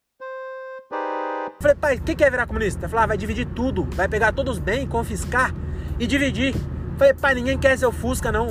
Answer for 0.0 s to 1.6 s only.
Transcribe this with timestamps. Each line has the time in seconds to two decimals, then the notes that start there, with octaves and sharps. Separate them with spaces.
0.21 C5
0.92 D#4 G4 G#4 B4 C5 D5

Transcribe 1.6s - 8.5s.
falei, pai, o que, que é virar comunista? Ele falou, ah, vai dividir tudo. Vai pegar todos os bens, confiscar e dividir. Eu falei, pai, ninguém quer seu Fusca, não.